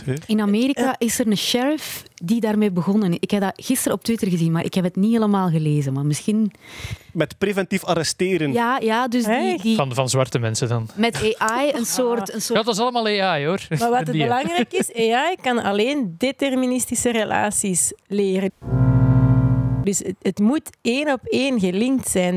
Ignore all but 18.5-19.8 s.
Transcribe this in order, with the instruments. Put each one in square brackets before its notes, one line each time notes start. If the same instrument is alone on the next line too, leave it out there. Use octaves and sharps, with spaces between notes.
[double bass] A#1 C3